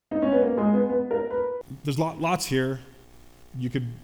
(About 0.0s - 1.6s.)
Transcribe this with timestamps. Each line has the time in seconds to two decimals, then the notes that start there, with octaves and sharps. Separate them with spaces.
0.11 D#4
0.22 C#4
0.32 B3
0.42 A#3
0.57 G#3
0.73 B3
0.89 B3
1.11 A#4
1.30 B4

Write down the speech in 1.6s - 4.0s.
there's lot, lots here. You could,